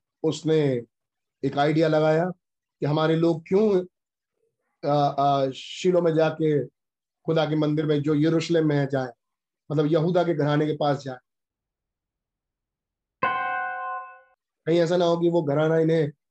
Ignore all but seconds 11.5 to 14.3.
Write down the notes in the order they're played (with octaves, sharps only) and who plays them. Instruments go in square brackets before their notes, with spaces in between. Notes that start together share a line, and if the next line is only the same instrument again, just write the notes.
[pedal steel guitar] C5 F#5 G5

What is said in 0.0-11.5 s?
उसने एक आइडिया लगाया कि हमारे लोग क्यों शिलो में जाके खुदा के मंदिर में जो यरूशलेम में जाए मतलब यहूदा के घराने के पास जाए।